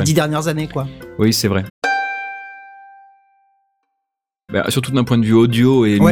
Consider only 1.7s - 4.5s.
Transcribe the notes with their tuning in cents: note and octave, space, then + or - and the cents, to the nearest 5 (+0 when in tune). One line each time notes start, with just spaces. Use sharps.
G5 +5